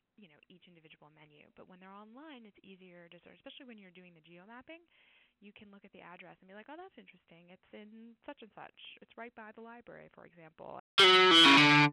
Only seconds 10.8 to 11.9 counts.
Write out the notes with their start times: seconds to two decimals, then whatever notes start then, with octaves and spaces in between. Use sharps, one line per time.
11.00 G3
11.04 F#3
11.31 E3
11.45 C#3
11.57 D3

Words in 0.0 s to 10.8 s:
you know each individual menu. But when they're online, it's easier to sort, of, especially when you're doing the geo mapping, you can look at the address and be like, oh, that's interesting. It's in such and such. It's right by the library, for example.